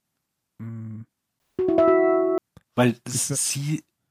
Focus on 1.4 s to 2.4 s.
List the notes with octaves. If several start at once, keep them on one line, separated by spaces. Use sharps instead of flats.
F#4
E4
E5
F#4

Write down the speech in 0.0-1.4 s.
Mm,